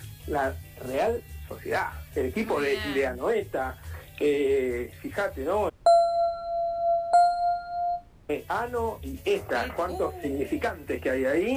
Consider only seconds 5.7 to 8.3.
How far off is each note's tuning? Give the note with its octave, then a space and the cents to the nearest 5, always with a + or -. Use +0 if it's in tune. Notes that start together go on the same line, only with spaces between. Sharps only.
F5 -45
F5 +5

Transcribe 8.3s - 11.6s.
Eh, Ano y esta, cuántos uh. significantes que hay ahí.